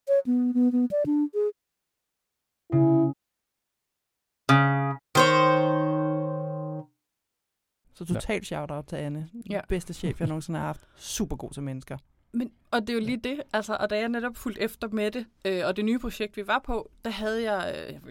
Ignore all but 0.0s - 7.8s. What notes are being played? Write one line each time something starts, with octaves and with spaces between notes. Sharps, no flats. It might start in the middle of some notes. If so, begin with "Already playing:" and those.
C#5
B3
B3
B3
D5
D4
G#4
C#3 E4
C#3
D#3 C5 C#5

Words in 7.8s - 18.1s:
Så totalt ja. shout-out til Anne. Ja. Bedste chef, jeg nogensinde har haft. Super god til mennesker. Men, og det er jo lige det, altså, og da jeg netop fulgte efter med det, øh, og det nye projekt, vi var på, der havde jeg, øh, jeg ved